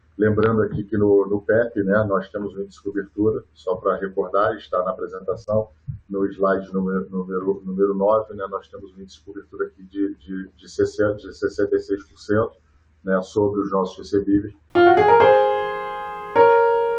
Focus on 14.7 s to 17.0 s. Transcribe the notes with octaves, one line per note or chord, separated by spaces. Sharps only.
F4
F#4
G#4
A#4
G#4 C5
A#4 C#5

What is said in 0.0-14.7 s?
Lembrando aqui que no, no PEP né, nós temos um índice de cobertura, só para recordar, está na apresentação, no slide número, número, número 9, né, nós temos um índice de cobertura aqui de, de, de, 60, de 66% né, sobre os nossos recebíveis.